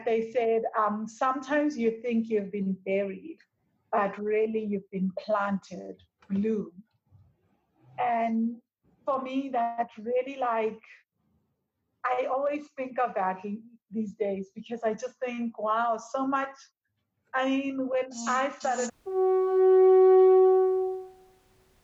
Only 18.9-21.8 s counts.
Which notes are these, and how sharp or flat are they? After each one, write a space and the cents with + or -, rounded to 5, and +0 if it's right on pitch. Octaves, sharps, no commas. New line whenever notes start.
F#4 +25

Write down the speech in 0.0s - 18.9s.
they said um, sometimes you think you've been buried, but really you've been planted bloom. And for me, that really like, I always think of that these days because I just think, wow, so much. I mean, when I started